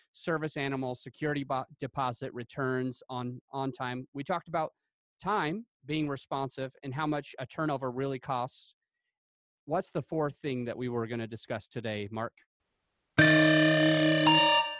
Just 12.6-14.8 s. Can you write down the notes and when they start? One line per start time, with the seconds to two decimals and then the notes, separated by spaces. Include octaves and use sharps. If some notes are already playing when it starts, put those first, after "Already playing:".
13.19 D#3 D5 D#5 G6 A6
14.27 A#5